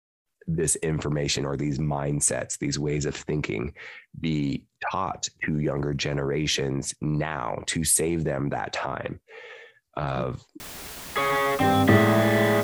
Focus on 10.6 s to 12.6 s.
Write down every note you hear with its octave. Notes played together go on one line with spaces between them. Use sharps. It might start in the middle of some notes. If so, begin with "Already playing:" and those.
G#4 C#5
G#1 G2 C4
A2 G#3 G#4 D5 E5